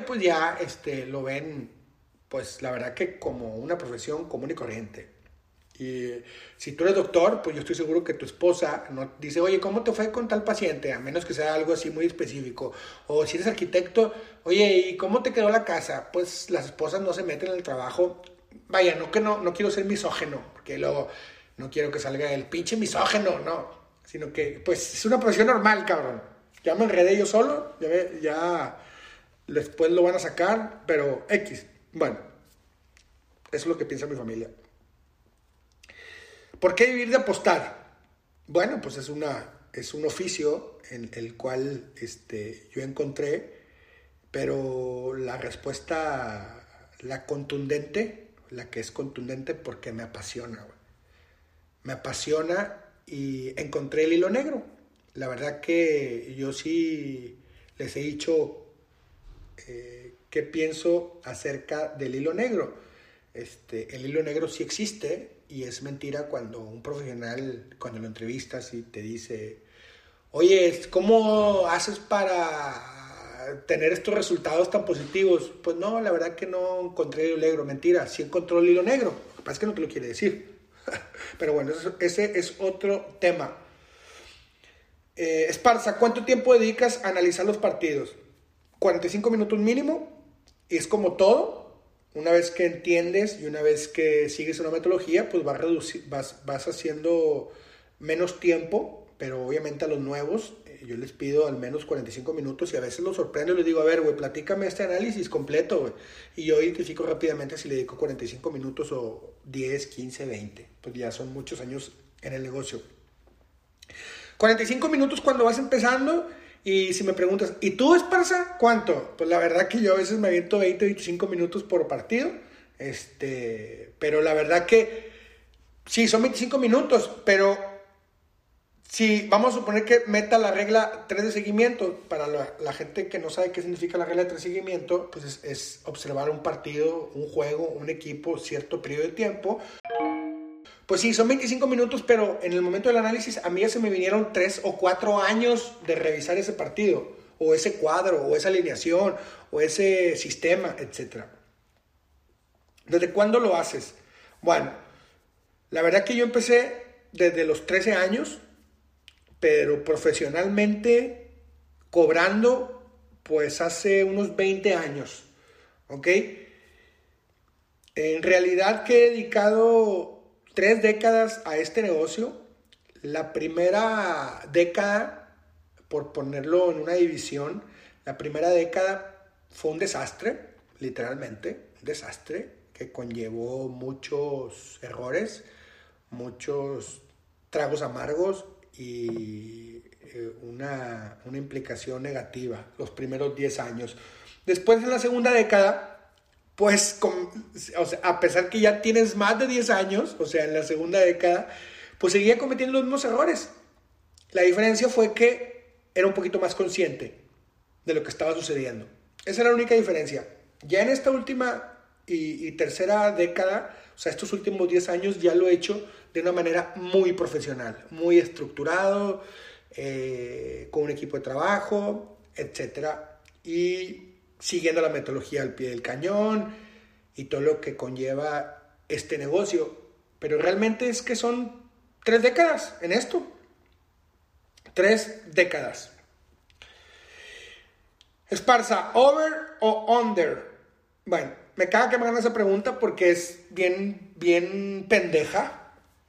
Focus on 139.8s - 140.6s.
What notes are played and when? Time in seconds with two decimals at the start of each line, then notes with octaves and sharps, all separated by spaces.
139.85 F5
139.90 A#4
139.95 G#5
140.00 D#4
140.05 E5